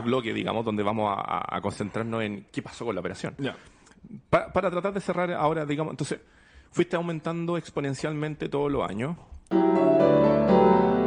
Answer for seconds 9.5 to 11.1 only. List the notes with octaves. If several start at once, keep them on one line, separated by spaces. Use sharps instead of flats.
F#3 E4 G4
D3 C#5 E5
D2 B4 D5
A3 A4 C#5
F#3 G4 B4
B2 F#4 A4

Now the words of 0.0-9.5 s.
bloque, digamos, donde vamos a, concentrarnos en qué pasó con la operación. Ya. Pa- para tratar de cerrar ahora, digamos, entonces, fuiste aumentando exponencialmente todos los años.